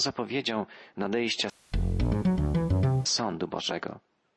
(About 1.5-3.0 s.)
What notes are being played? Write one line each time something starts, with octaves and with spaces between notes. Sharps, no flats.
F1
A#1
G#2
F#3
D2
E3
F#2
C3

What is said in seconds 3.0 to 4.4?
sądu Bożego.